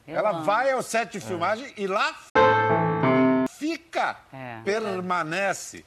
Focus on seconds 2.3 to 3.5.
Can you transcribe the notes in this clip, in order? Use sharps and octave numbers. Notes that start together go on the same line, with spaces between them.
A2 A4 C5
E3 A3
C3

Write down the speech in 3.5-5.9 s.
fica. É. Permanece.